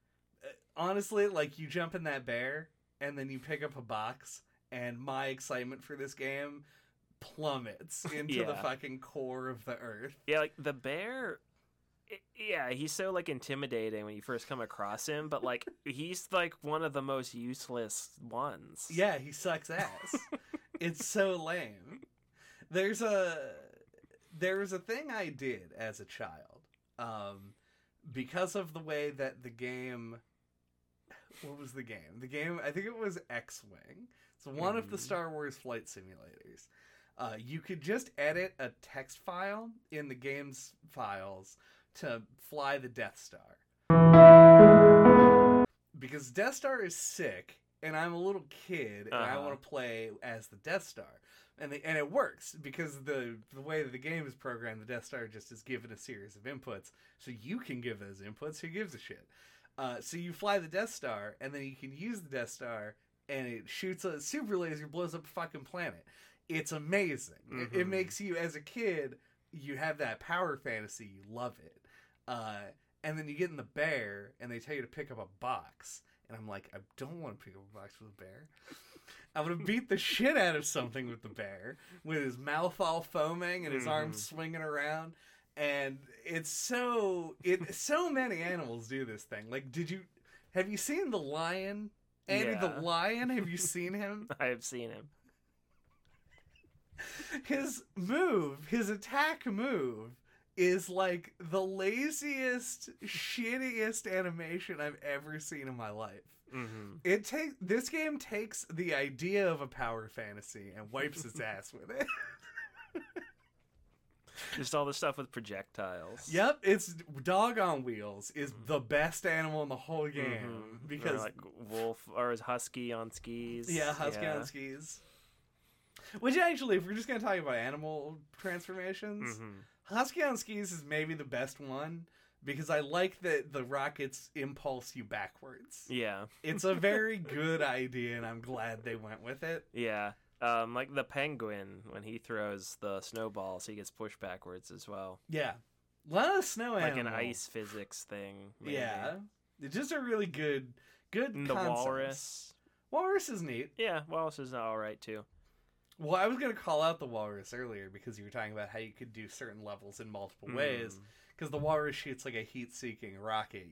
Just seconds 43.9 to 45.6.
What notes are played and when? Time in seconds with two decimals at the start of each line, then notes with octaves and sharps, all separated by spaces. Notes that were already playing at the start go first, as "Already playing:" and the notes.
Already playing: E3
44.13 E4
44.59 G#3
45.05 B3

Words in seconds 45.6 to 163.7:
because Death Star is sick, and I'm a little kid, and I Uh-huh. want to play as the Death Star, and the, and it works because the the way that the game is programmed, the Death Star just is given a series of inputs, so you can give those inputs. Who gives a shit? Uh, so you fly the Death Star, and then you can use the Death Star, and it shoots a super laser, blows up a fucking planet. It's amazing. It, it makes you, as a kid, you have that power fantasy. You love it. Uh, and then you get in the bear, and they tell you to pick up a box. And I'm like, I don't want to pick up a box with a bear. I would have beat the shit out of something with the bear, with his mouth all foaming and his arms mm-hmm. swinging around. And it's so it so many animals do this thing. Like, did you have you seen the lion? Andy Yeah. the lion? Have you seen him? I have seen him. his move, his attack move, is like the laziest, shittiest animation I've ever seen in my life. hmm It take this game takes the idea of a power fantasy and wipes its ass with it. Just all the stuff with projectiles. yep, it's dog on wheels is the best animal in the whole game Or because like wolf or is husky on skis. Yeah, husky on skis. Which actually, if we're just gonna talk about animal transformations, Mhm. Husky on skis is maybe the best one because I like that the rockets impulse you backwards. Yeah, It's a very good idea, and I'm glad they went with it. yeah. Um, like the penguin when he throws the snowballs, he gets pushed backwards as well, Yeah, a lot of snow like an ice physics thing. maybe. Yeah, it's just a really good, good. And the walrus. Walrus is neat. Yeah, walrus is all right too. Well, I was going to call out the walrus earlier because you were talking about how you could do certain levels in multiple ways. Hmm. Because the walrus shoots like a heat seeking rocket.